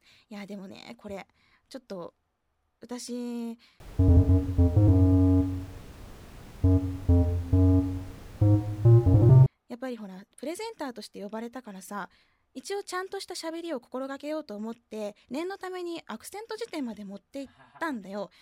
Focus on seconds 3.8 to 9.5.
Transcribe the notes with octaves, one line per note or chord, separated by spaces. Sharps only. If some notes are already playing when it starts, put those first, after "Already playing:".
F#2
F2
F#2
F#2
F2
G#2
F#2
F#2
F2
F#2
G#2
A#2
F#2
G#2
A#2
C3